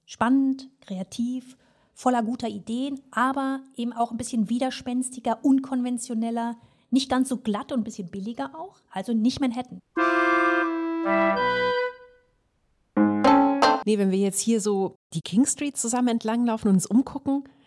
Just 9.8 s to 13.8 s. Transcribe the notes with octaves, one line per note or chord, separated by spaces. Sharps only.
E4 F4 C5 D6
G3 E5
B1 B4 G6
G#2
C4 C#4 A4
A3 C4 D4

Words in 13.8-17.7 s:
Nee, wenn wir jetzt hier so die King Street zusammen entlanglaufen und uns umgucken,